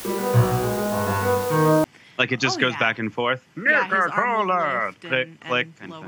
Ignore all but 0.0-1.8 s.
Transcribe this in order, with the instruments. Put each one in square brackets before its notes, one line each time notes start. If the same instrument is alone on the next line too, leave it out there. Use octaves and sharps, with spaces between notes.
[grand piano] G3
B3
B1
B2
G#3
G#3
G2
G2
B3
B3
D#3
D#4